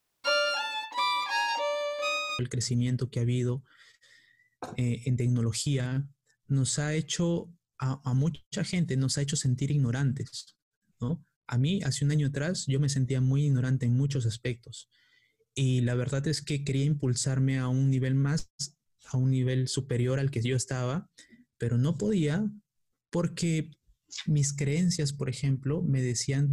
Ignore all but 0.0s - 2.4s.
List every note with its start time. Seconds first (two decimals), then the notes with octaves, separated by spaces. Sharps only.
0.24 D5 F6
0.56 A5
0.93 B5 D6
1.29 G#5 A#5
1.58 D5
2.03 D#6